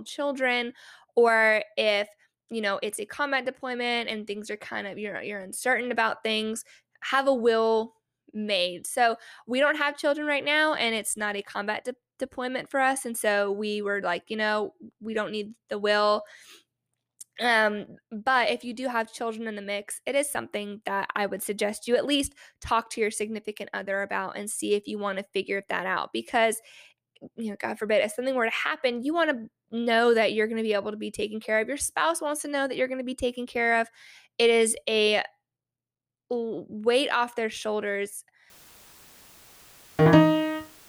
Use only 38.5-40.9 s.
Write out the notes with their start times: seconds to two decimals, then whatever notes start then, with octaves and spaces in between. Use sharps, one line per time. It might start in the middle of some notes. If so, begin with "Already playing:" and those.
39.99 D#3
40.06 E3
40.13 D#4